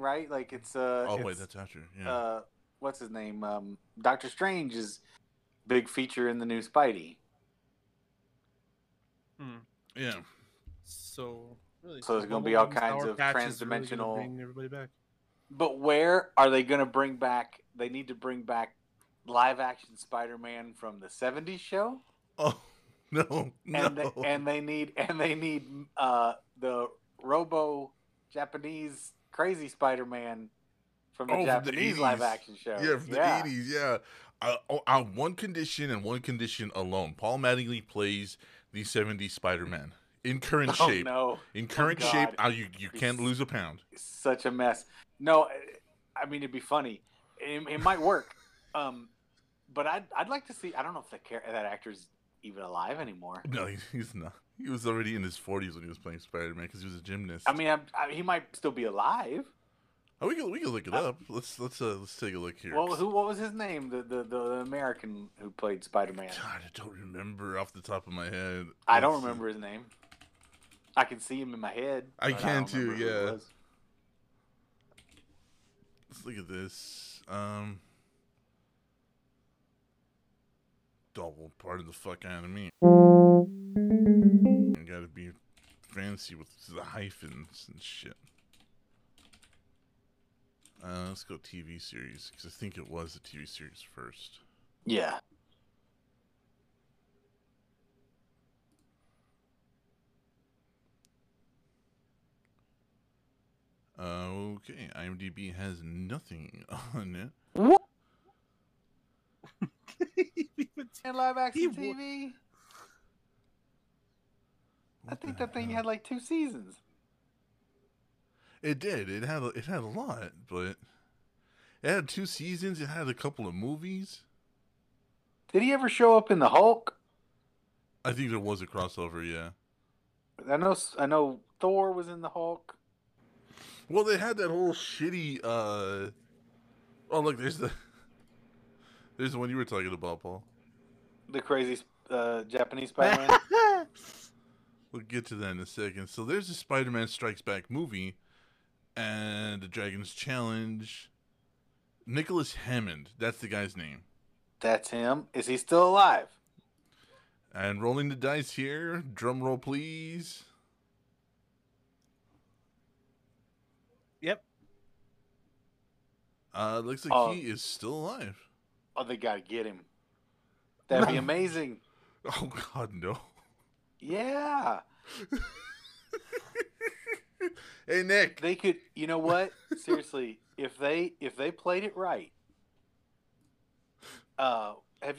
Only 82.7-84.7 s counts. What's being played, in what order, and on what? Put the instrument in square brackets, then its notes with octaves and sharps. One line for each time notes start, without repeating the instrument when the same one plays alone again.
[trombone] F3 [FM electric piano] G3
[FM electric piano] G#3
A3
G#3
G3
C4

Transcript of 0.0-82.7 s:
right? Like it's uh. oh it's, wait, that's after. Yeah. uh, what's his name? Um, Doctor Strange is big feature in the new Spidey. yeah. So really, So there's gonna be all kinds of Patch is really transdimensional- bring everybody back. But where are they going to bring back? They need to bring back live action Spider Man from the '70s show, Oh no, no. and they, and they need and they need uh, the Robo Japanese crazy Spider Man from the Oh, from the Japanese 80s. live action show. yeah, from the eighties. Yeah. Uh, oh, on one condition and one condition alone, Paul Mattingly plays the '70s Spider-Man in current Oh shape. no, In current God. shape, uh, you you can't lose a pound. such a mess. No, I mean it'd be funny. It, it might work, um, but I'd I'd like to see. I don't know if the that actor's even alive anymore. No, he, he's not. He was already in his forties when he was playing Spider-Man because he was a gymnast. I mean, I'm, I, he might still be alive. oh, we can we can look it up. Let's let's uh, let's take a look here. Well, who? What was his name? The the, the American who played Spider Man. God, I don't remember off the top of my head. I don't Let's see. remember his name. I can see him in my head. I can don't too, remember who it yeah. Let's look at this. Um, double part of the fuck out of me.